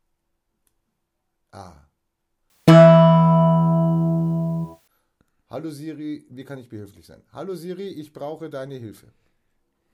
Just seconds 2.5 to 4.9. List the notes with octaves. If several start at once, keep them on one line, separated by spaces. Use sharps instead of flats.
E2 E3 E4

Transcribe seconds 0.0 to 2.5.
Ah.